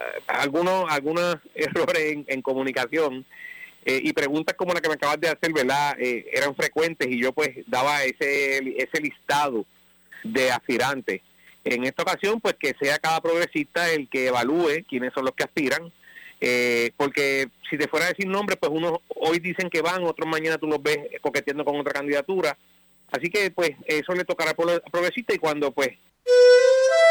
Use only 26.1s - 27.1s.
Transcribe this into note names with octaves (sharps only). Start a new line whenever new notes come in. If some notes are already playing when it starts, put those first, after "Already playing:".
B4
C5
E5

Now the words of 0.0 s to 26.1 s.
algunos, algunos errores en, comunicación y preguntas como la que me acabas de hacer, ¿verdad? eran frecuentes y yo pues daba ese, ese listado de aspirantes. En esta ocasión, pues que sea cada progresista el que evalúe quiénes son los que aspiran, porque si te fuera a decir nombres, pues unos hoy dicen que van, otros mañana tú los ves coqueteando con otra candidatura. Así que, pues, eso le tocará al progresista y cuando, pues...